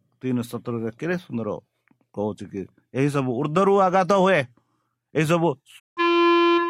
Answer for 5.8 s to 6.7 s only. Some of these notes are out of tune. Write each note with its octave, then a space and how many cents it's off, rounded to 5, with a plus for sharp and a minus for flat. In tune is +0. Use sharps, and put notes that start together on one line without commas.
F4 -35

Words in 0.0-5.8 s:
ତିନି ସତରରେ କେତେ ସୁନ୍ଦର କହୁଛି କି ଏହିସବୁ ଉର୍ଦ୍ଧରୁ ଆଘାତ ହୁଏ ଏହିସବୁ